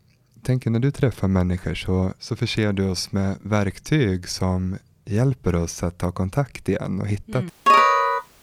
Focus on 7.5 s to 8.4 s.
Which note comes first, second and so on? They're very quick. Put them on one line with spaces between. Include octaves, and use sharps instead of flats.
C#5 D#5 A#4 B4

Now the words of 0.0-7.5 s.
tänker när du träffar människor så, så förser du oss med verktyg som hjälper oss att ta kontakt igen och hitta mm.